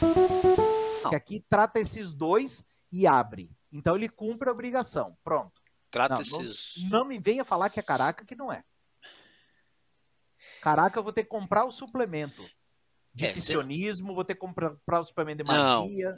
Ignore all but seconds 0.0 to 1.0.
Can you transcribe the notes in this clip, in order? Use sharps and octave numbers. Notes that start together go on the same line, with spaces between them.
E4
F#4
F#4
F#4
A4